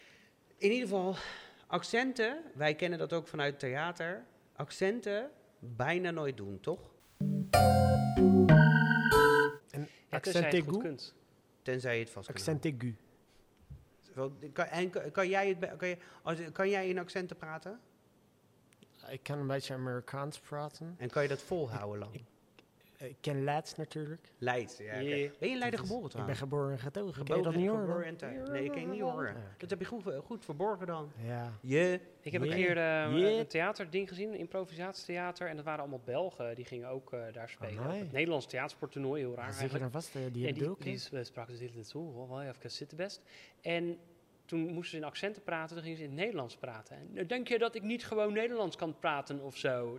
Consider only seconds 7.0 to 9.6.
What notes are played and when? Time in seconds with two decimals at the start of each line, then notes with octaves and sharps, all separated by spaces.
7.21 D3 G3
7.54 F#2 C3 G#3 C5 D5 F5 F#5
8.17 G2 G3 C4 F#4
8.49 D#3 A3 A#3 A#5 F#6 G6
9.12 C#3 D4 A4 B4